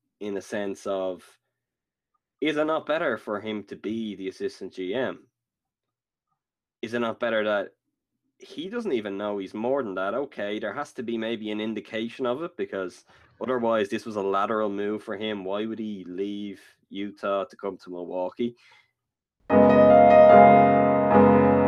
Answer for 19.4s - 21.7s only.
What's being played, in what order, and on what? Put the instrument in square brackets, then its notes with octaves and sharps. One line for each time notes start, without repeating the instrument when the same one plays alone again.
[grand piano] F#2 C#3 G#3 B3 D#5
D#5
F5
D#5
F#2 C#3 G#3 B3 F5
F#2 C#3 G#3 B3